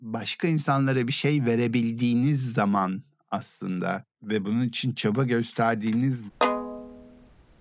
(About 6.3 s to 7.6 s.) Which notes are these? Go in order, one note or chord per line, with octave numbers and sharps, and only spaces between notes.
G#3 B3 D#5